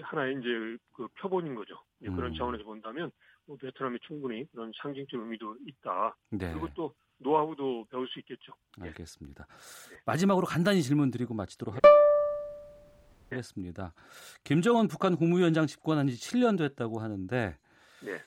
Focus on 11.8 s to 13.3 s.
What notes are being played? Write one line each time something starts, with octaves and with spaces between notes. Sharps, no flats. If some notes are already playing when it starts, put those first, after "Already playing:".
D5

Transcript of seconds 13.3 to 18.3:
하겠습니다. 김정은 북한 국무위원장 집권한 지 7년 됐다고 하는데 네.